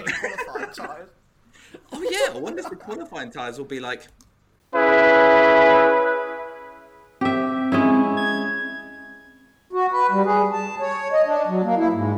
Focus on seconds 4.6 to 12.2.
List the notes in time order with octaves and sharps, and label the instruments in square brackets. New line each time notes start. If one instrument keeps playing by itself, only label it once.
[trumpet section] C#4 E4 G#4 B4
[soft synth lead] C4 [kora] G4 E5
[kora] G#3 C#4 E4
[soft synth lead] G#6
[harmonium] F#4
B4
G3
G#4
A5
C#5
D#5
D4
F#3
A#3
E4
G#2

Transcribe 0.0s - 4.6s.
many qualifying tyres. Oh yeah, I wonder if the qualifying tyres will be like